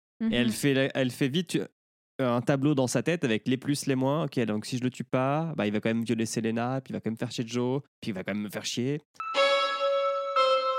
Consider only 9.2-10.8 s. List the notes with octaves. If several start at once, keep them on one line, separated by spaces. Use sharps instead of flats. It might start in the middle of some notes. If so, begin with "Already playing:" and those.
Already playing: E6
C#5
C5 E6